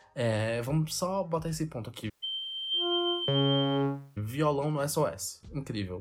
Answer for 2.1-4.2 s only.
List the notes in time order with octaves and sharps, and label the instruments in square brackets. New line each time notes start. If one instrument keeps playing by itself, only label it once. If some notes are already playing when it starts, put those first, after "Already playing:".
[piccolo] G7
[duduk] F4
[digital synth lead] C#3 [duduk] C#4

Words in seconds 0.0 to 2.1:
é, vamos só botar esse ponto aqui.